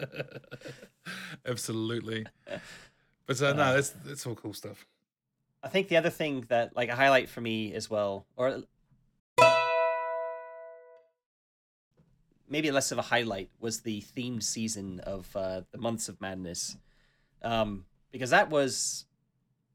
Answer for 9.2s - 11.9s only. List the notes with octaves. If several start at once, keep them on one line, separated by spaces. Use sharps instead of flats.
B4 E5